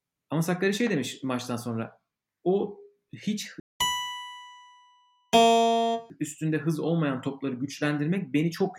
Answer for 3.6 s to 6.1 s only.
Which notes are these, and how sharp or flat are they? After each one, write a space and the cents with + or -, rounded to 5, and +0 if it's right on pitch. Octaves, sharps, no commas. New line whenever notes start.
B5 +0
A#3 -25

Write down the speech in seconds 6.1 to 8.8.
üstünde hız olmayan topları güçlendirmek beni çok